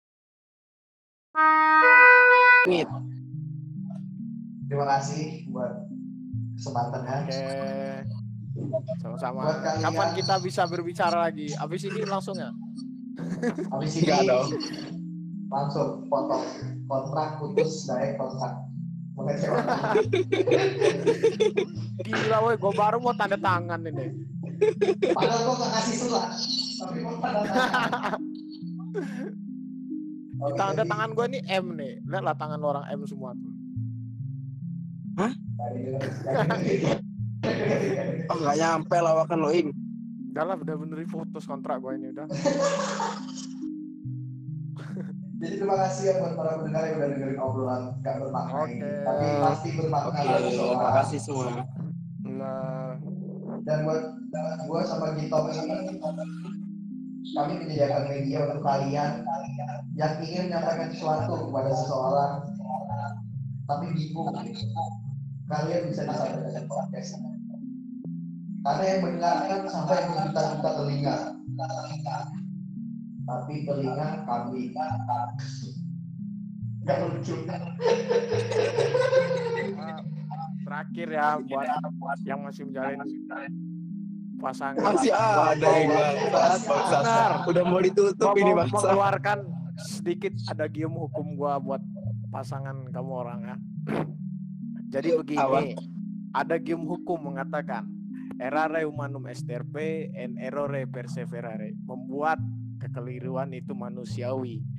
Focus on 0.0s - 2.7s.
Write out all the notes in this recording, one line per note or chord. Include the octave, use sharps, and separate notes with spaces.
D#4
B4
B4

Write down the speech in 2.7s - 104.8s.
Ngit. Terima kasih buat kesempatannya. Oke. Sama-sama. Kapan kita bisa berbicara lagi? Habis ini langsung ya? Habis ini Enggak dong. langsung potong kontrak putus dari kontrak. Gila woi, gue baru mau tanda tangan ini. Padahal gue gak kasih surat. Tapi gue tanda tangan. Oke, Tanda jadi- tangan gue ini M nih. Lihatlah tangan orang M semua tuh. Dengerin. Oh nggak nyampe lawakan lo Ing. Udah lah, udah benerin putus kontrak gue ini udah. Jadi terima kasih ya buat para pendengar yang udah dengerin obrolan gak bermakna ini. Oke. Tapi pasti bermakna Oke, semua. terima kasih semua. Nah, Dan buat gue sama Gitong ini kami menyediakan media untuk kalian yang ingin menyampaikan sesuatu kepada seseorang tapi bingung kalian bisa disampaikan di podcast karena yang mendengarkan sampai berjuta-juta telinga tapi telinga kami nggak lucu terakhir ya buat yang masih menjalin pasangan Masih ada yang. Benar. Udah mau ditutup ini bangsa. mengeluarkan sedikit ada gium hukum gua buat pasangan kamu orang ya. Jadi begini, Apa? ada gium hukum mengatakan errare humanum esterpe en errore perseverare. Membuat kekeliruan itu manusiawi,